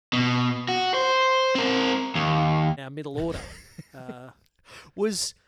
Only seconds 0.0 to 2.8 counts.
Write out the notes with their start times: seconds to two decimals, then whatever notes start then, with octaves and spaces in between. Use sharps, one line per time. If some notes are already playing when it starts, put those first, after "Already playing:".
0.13 B2
0.69 F#4
0.94 C5
1.55 C4 A#4
2.15 D#2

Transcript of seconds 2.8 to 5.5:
our middle order. Uh, Was